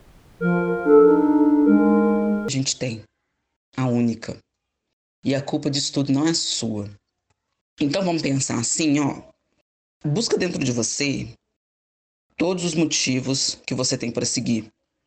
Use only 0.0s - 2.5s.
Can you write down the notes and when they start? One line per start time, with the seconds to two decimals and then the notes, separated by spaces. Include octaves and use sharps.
0.40 F3 A#4
0.85 D4 A4
1.06 D#4
1.66 G#3 A#4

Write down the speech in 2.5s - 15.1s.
a gente tem. A única. E a culpa disso tudo não é sua. Então vamos pensar assim, ó. Busca dentro de você todos os motivos que você tem para seguir.